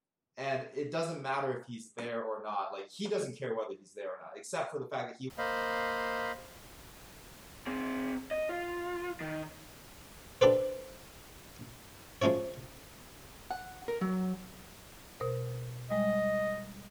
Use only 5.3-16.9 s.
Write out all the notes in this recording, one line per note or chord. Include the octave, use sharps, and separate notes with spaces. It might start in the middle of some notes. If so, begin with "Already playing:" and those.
A#3 C5 D#5 F5 B5
C4 G#4
D#5
F4
D#3
D4 G4 A4 B4 C5
F3 G#3 C#4 E4 C#5
F#5
A#4
F#3
B2 A#4 C5
G3 G#3 D#5